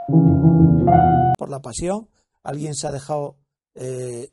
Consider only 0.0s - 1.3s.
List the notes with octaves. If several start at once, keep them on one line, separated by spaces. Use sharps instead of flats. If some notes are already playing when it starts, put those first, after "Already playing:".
Already playing: F5
C#3 E3
F2
C#3 E3
E2
C3 F3
F5
E2 F#5
C3 F3